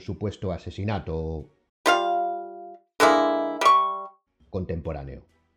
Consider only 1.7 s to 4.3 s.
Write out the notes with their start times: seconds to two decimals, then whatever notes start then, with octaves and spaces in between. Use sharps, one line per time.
1.86 G3 F4 F5
3.00 D3 G#3 A#3 E4
3.61 G3 C#6